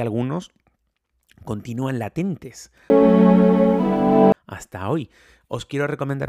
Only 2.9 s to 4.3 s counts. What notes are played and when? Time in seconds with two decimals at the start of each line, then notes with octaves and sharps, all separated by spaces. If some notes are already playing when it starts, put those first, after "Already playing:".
Already playing: F#3 A3 C#4
3.85 D3 G3 B3 E4 G4